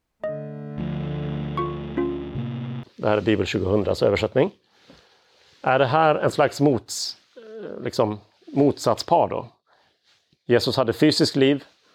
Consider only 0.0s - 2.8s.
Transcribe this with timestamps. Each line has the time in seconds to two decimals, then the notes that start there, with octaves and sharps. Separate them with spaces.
0.24 D3 A3 D#5
0.78 D2 F3
1.57 F4 C#6
1.97 C#4 F4
2.35 A2 C3 A#3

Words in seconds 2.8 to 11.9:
Det här är Bibel 2000s översättning. Är det här en slags mots, eh, liksom, motsatspar då? Jesus hade fysiskt liv,